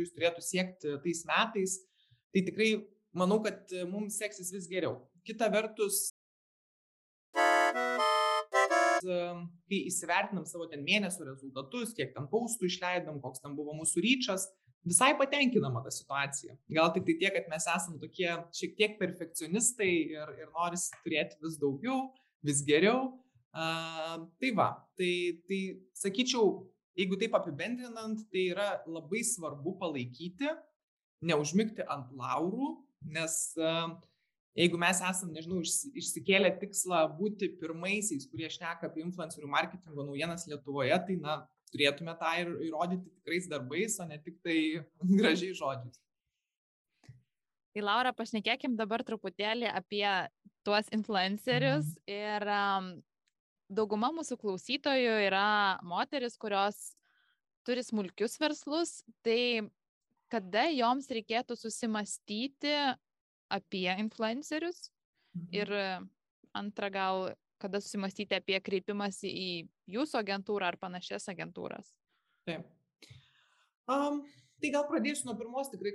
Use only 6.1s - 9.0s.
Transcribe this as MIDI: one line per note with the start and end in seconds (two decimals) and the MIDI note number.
7.36 7.69 63
7.36 7.69 65
7.36 7.69 69
7.36 7.69 73
7.36 7.69 83
7.74 7.96 59
7.74 7.96 66
7.74 7.96 76
7.98 8.39 69
7.98 8.39 75
7.98 8.39 84
8.54 8.64 67
8.54 8.64 72
8.54 8.64 74
8.54 8.64 76
8.70 8.97 64
8.70 8.97 65
8.70 8.97 73
8.70 8.97 74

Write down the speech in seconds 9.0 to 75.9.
kai įsivertinam savo ten mėnesio rezultatus, kiek ten paustų išleidom, koks ten buvo mūsų ryčas, visai patenkinama ta situacija. Gal tik tai tiek, kad mes esam tokie šiek tiek perfekcionistai ir, ir norisi turėti vis daugiau, vis geriau. Uh, tai va, tai, tai sakyčiau, jeigu taip apibendrinant, tai yra labai svarbu palaikyti, neužmigti ant laurų, nes uh, jeigu mes esam, nežinau, išsikėlę tikslą būti pirmaisiais, kurie šneka apie influencerių marketingo naujienas Lietuvoje, tai na, turėtume tą ir įrodyti tikrais darbais, o ne tik tai gražiai žodžiais. Tai Laura, pašnekėkim dabar truputėlį apie tuos influencerius mhm. ir um, dauguma mūsų klausytojų yra moteris, kurios turi smulkius verslus, tai kada joms reikėtų susimastyti apie influencerius mhm. ir antra gal, kada susimastyti apie kreipimąsi į jūsų agentūrą ar panašias agentūras. Taip. Um, tai gal pradėsiu nuo pirmos tikrai